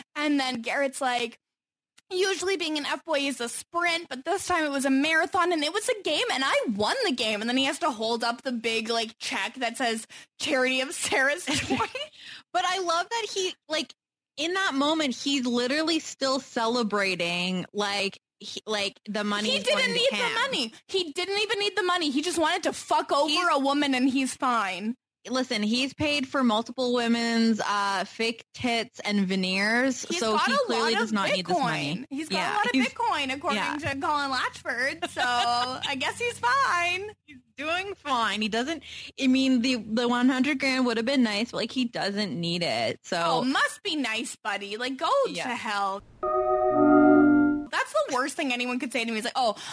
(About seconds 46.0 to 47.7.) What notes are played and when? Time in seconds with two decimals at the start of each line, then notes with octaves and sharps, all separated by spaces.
46.23 F#4 D#5
46.70 B2 D4 F5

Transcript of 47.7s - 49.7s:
That's the worst thing anyone could say to me. Is like, oh,